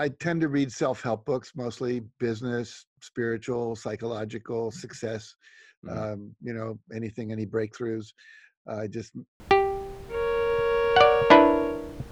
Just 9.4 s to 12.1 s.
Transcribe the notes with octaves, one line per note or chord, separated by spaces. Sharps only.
G4
A#4 C#5
D5 F#5
D4 E4 B4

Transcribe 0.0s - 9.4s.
I tend to read self help books, mostly business, spiritual, psychological, success. Mm-hmm. Um, you know, anything, any breakthroughs. I uh, just